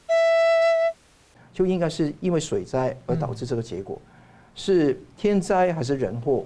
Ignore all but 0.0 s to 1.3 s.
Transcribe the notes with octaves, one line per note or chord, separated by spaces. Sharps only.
E5